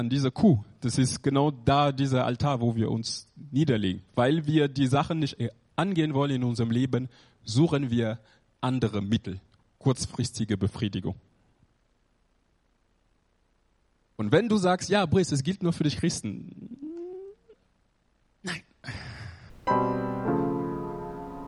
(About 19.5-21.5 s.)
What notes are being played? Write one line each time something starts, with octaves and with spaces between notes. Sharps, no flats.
B2 G3 C4 B5
C#3 F3 A3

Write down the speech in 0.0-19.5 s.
an diese Kuh. Das ist genau da dieser Altar, wo wir uns niederlegen. Weil wir die Sachen nicht angehen wollen in unserem Leben, suchen wir andere Mittel. Kurzfristige Befriedigung. Und wenn du sagst, ja, Brice, es gilt nur für dich Christen. Nein.